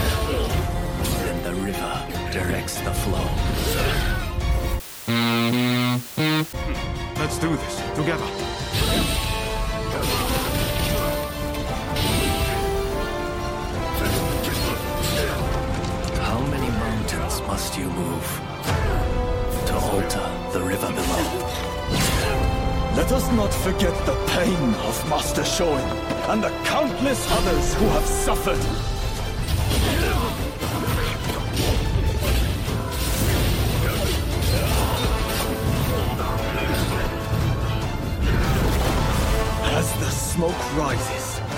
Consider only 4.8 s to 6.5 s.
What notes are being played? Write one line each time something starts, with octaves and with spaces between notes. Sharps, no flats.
A#2
B2
D#3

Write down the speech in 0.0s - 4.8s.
then the river directs the flow.